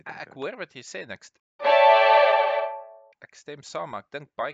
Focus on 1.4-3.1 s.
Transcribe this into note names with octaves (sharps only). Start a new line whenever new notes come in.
A4 C#5 D5 E5 G5 A5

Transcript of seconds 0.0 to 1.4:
dink Ek hoor wat jy sê en ek